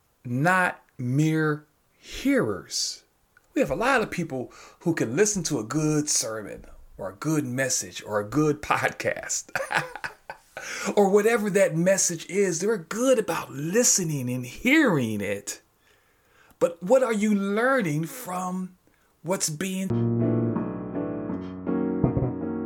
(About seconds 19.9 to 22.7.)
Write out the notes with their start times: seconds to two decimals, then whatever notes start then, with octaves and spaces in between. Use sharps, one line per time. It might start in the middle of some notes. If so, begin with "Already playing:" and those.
Already playing: B1 A#2
20.19 A2 E3 A3 D4
20.56 B1
20.93 A2 E3 A3 D4
21.29 F#2
21.66 D#3 F#3 A#3 C#4
22.03 F#2 B2
22.17 A#2
22.22 B2
22.41 D#3 F#3 A#3 C#4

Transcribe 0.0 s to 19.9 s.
not mere hearers. We have a lot of people who can listen to a good sermon or a good message or a good podcast. or whatever that message is, they're good about listening and hearing it. But what are you learning from what's being